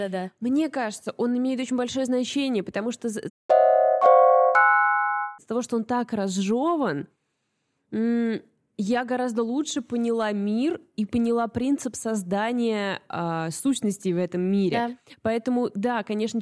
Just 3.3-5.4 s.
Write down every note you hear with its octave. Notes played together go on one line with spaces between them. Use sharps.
C5 C#5 D#5 E5 F#5
C5 D5 F5 F#5 C#6
G#5 C6 E6 F#6 C#7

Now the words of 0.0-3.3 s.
да, да. Мне кажется, он имеет очень большое значение, потому что из-за